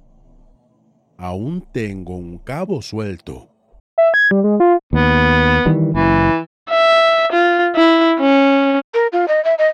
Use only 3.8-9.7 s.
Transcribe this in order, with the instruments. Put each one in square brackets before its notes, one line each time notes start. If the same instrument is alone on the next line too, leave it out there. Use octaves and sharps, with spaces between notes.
[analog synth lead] E5
G#6
G3
G#3
F4
[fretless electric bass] D#2 [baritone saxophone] B3
[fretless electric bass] D#3 E3 G3
[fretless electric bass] F#1 [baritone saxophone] E3
[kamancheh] E5
F4
E4
C#4
[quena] A#4
F4
D#5
E5
D#5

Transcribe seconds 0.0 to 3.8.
Aún tengo un cabo suelto,